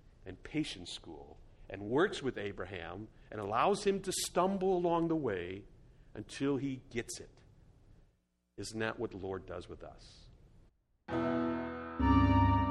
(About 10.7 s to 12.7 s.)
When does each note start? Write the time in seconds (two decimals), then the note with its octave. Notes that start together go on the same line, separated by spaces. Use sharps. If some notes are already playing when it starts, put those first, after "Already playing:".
11.08 E2 B2 E4
11.99 C#2 G2 C4 C#4 D5 A#5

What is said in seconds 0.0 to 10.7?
and patience school and works with Abraham and allows him to stumble along the way until he gets it. Isn't that what the Lord does with us?